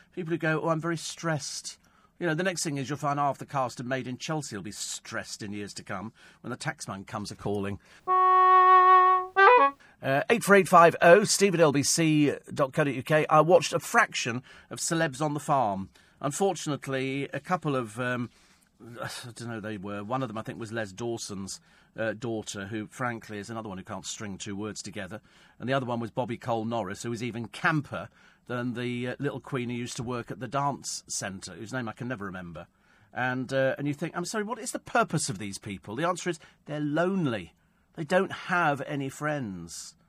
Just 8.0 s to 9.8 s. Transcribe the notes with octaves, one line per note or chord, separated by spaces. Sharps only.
F#4
G4
B4
C#4